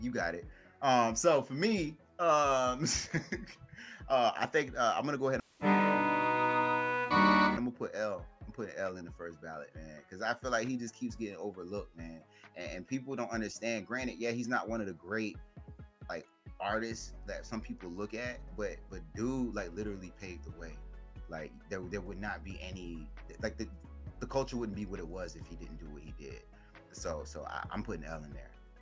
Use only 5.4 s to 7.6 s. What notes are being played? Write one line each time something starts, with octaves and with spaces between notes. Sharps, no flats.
D3 G3 B3 D#4
B2
D#2 G3 D4 D#4 F#4 B5 C#6